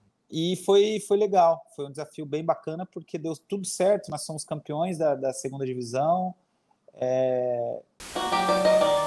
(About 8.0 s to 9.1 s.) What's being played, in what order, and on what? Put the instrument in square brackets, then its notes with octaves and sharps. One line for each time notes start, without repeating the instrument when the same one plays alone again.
[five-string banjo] A#3 F#4
F#3 G4
F#3 D5
F#3 D#5
D#3 D5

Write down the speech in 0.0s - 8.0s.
e foi, foi legal, foi um desafio bem bacana, porque deu tudo certo, nós somos campeões da, da segunda divisão, é,